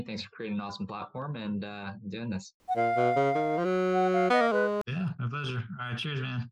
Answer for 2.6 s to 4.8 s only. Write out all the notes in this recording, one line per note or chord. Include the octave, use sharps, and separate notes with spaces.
F#5
A#2 F5
B2
C#3
D#3
F3
F#3
F#5
F5
B3 D#5
A#3
G#3 B4